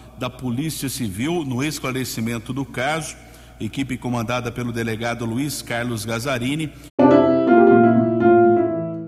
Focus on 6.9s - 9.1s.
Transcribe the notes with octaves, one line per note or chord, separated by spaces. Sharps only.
C3 D4
E4
C3
A#3 F4
G4
A#2 F4
E4
A#2
A2 F4
A2
E4
E3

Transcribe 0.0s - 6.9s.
da Polícia Civil no esclarecimento do caso equipe comandada pelo delegado Luiz Carlos Gazzarini,